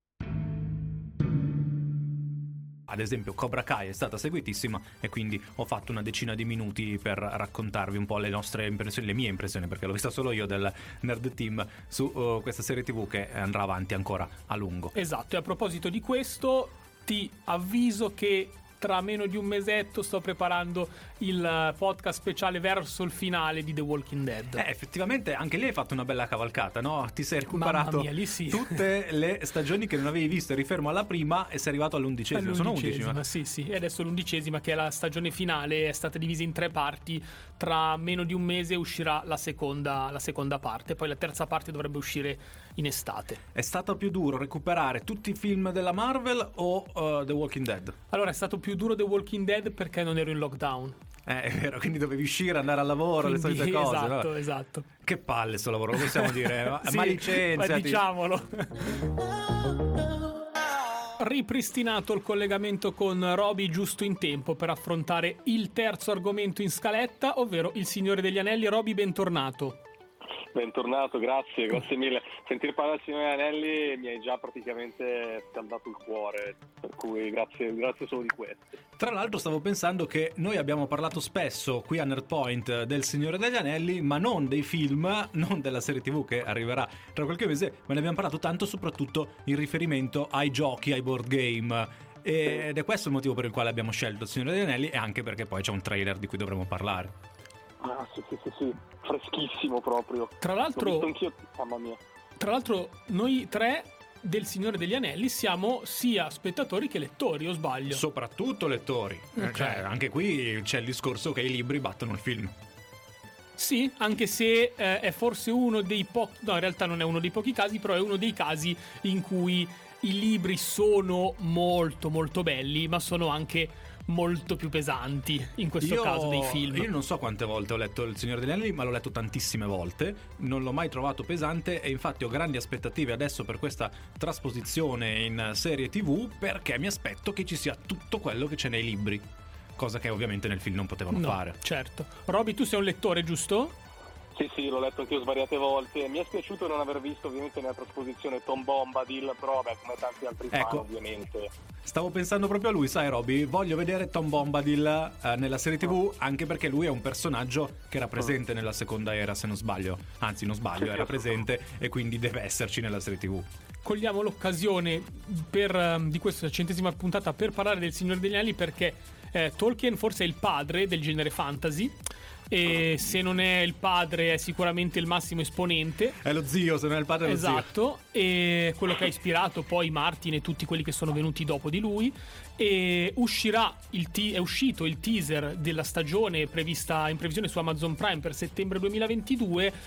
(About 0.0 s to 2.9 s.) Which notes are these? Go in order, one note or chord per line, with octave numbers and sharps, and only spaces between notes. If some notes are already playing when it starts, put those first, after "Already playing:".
G#1 D2 A3
D3 A3 C#4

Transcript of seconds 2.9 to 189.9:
Ad esempio, Cobra Kai è stata seguitissima e quindi ho fatto una decina di minuti per raccontarvi un po' le nostre impressioni, le mie impressioni, perché l'ho vista solo io del Nerd Team su uh, questa serie TV che andrà avanti ancora a lungo. Esatto, e a proposito di questo, ti avviso che tra meno di un mesetto sto preparando il eh, podcast speciale verso il finale di The Walking Dead. Eh, effettivamente anche lì hai fatto una bella cavalcata, no? Ti sei recuperato mia, sì. tutte le stagioni che non avevi visto, eri fermo alla prima e sei arrivato all'undicesima. Sono undicesima, sì, sì. E adesso l'undicesima, che è la stagione finale, è stata divisa in tre parti. Tra meno di un mese uscirà la seconda, la seconda parte, poi la terza parte dovrebbe uscire in estate. È stato più duro recuperare tutti i film della Marvel o uh, The Walking Dead? Allora, è stato più più duro The Walking Dead perché non ero in lockdown. Eh, è vero, quindi dovevi uscire, andare al lavoro, quindi, le solite cose. Esatto, no? esatto. Che palle sto lavoro, lo possiamo dire. sì, ma licenziati. Ma diciamolo. ripristinato il collegamento con Roby giusto in tempo per affrontare il terzo argomento in scaletta, ovvero il Signore degli Anelli. Roby, bentornato. Bentornato, grazie, grazie mille. Sentire parlare del Signore Anelli mi hai già praticamente scaldato il cuore, per cui grazie, grazie solo di questo. Tra l'altro stavo pensando che noi abbiamo parlato spesso qui a Nerdpoint del Signore degli Anelli, ma non dei film, non della serie TV che arriverà tra qualche mese, ma ne abbiamo parlato tanto soprattutto in riferimento ai giochi, ai board game. Ed è questo il motivo per il quale abbiamo scelto il Signore degli Anelli e anche perché poi c'è un trailer di cui dovremo parlare. Ah, sì, sì, sì, sì, freschissimo proprio. Tra l'altro, anch'io, mamma mia. Tra l'altro, noi tre del Signore degli Anelli siamo sia spettatori che lettori, o sbaglio? Soprattutto lettori. Okay. Cioè, anche qui c'è il discorso che i libri battono il film. Sì, anche se eh, è forse uno dei pochi, no in realtà non è uno dei pochi casi, però è uno dei casi in cui i libri sono molto molto belli, ma sono anche molto più pesanti in questo io, caso dei film. Io non so quante volte ho letto Il Signore degli Anelli, ma l'ho letto tantissime volte, non l'ho mai trovato pesante e infatti ho grandi aspettative adesso per questa trasposizione in serie TV perché mi aspetto che ci sia tutto quello che c'è nei libri. Cosa che ovviamente nel film non potevano no, fare. Certo. Roby, tu sei un lettore, giusto? Sì, sì, l'ho letto anch'io svariate volte. Mi è spiaciuto non aver visto ovviamente nella trasposizione Tom Bombadil, però vabbè, come tanti altri fan Ecco. ovviamente. Stavo pensando proprio a lui, sai Roby, voglio vedere Tom Bombadil eh, nella serie TV anche perché lui è un personaggio che era presente nella seconda era se non sbaglio, anzi non sbaglio, era presente e quindi deve esserci nella serie TV. Cogliamo l'occasione per, ehm, di questa centesima puntata per parlare del Signore degli Anelli perché eh, Tolkien forse è il padre del genere fantasy e se non è il padre è sicuramente il massimo esponente. È lo zio, se non è il padre è lo zio. Esatto, e quello che ha ispirato poi Martin e tutti quelli che sono venuti dopo di lui. E uscirà il te- è uscito il teaser della stagione prevista in previsione su Amazon Prime per settembre 2022.